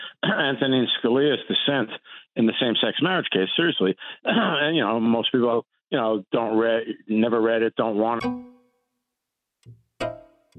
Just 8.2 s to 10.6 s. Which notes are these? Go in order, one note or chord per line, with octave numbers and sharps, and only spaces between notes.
B3 G5 C#6
D4 E4 C5 D#5 F5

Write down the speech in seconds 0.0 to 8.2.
Antonin Scalia's dissent in the same-sex marriage case. Seriously, and you know, most people, you know, don't read, never read it, don't want